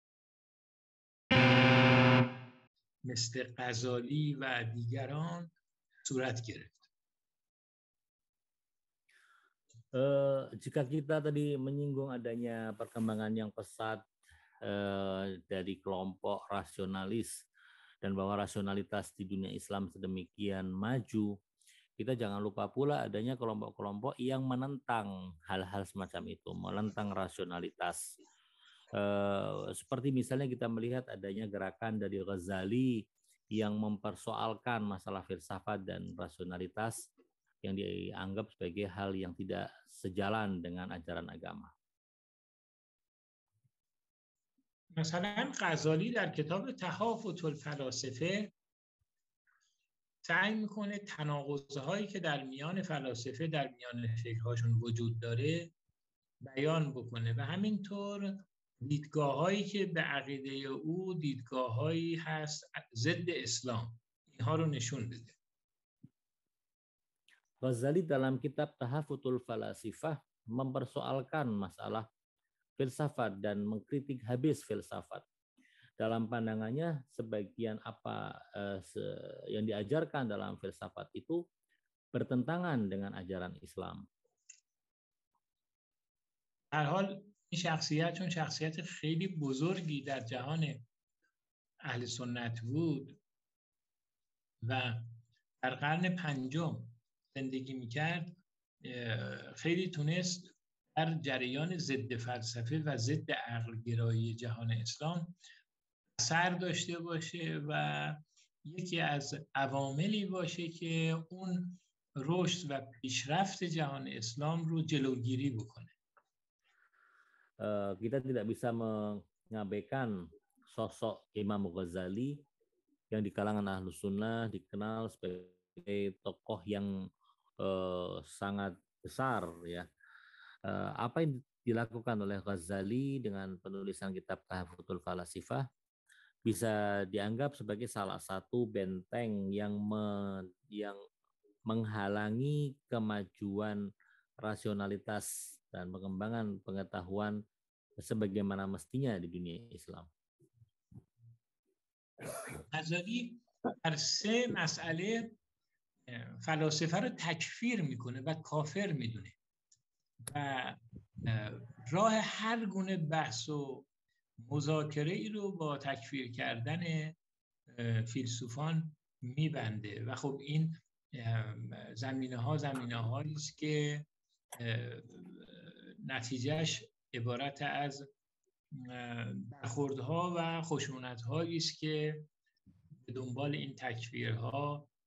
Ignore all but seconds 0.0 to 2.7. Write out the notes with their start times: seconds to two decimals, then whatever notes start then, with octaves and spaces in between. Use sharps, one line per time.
1.32 B2 C4